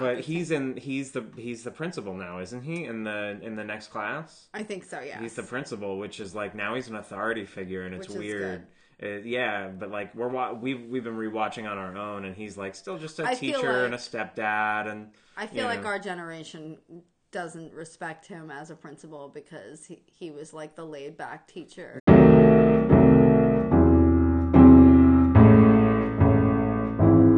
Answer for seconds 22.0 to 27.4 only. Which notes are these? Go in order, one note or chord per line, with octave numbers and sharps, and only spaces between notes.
C2 C3 D#3 F#3 A3
C2 C3 D#3 F#3 A3
E2 C3 F#3 C4 E4
E2 C3 F#3 C4 E4
A1 A2 G#3
A1 A2 G#3
G#1 G#2 E3 C4 E4